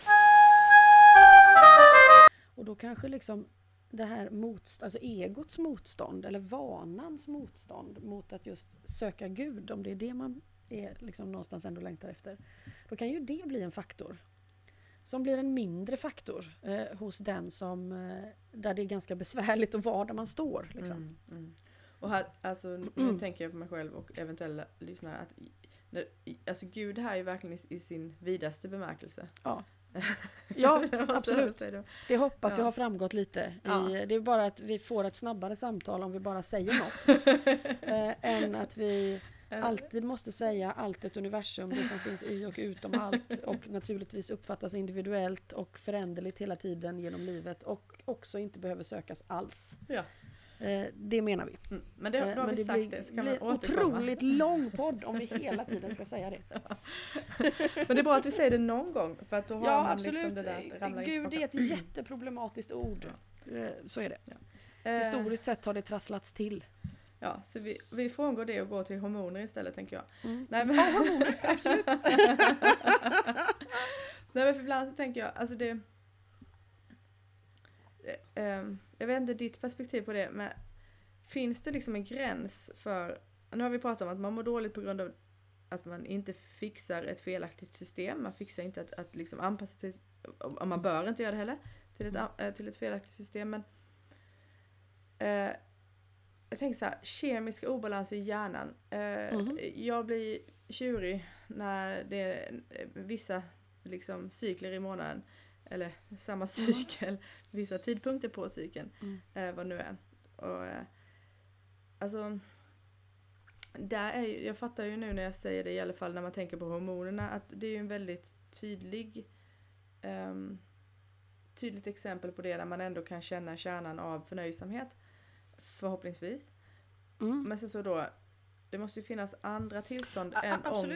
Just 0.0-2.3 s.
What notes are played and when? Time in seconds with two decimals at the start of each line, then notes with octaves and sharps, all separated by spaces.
0.09 G#5
0.70 G#5
1.15 G5
1.32 G5
1.47 G5
1.56 E5
1.62 D#5
1.78 D5
1.93 C5
2.09 D#5